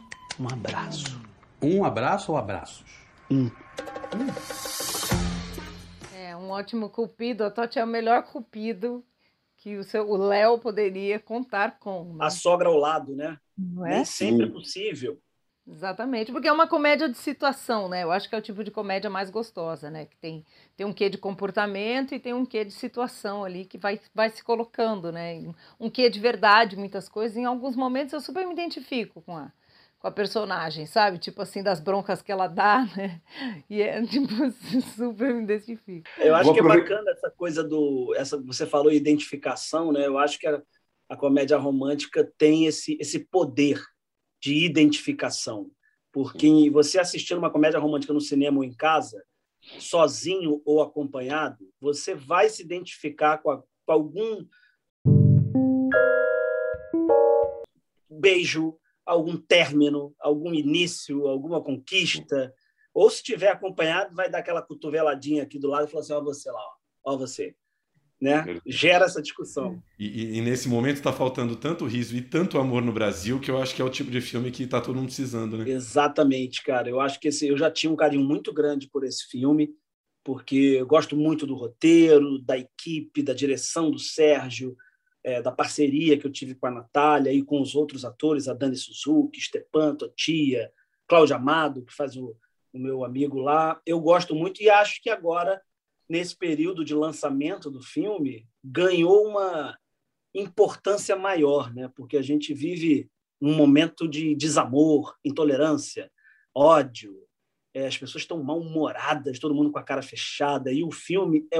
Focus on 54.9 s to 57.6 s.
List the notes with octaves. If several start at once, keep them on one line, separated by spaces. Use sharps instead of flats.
G#2 B2 D3 G3
C4
B4 C5 D#5 F6 G#6
E4
A#4 C#5 D5 G#5